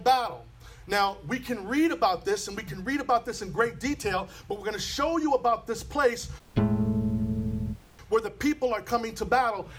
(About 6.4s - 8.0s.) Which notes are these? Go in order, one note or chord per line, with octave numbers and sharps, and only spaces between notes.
E1 A2 G#3 A3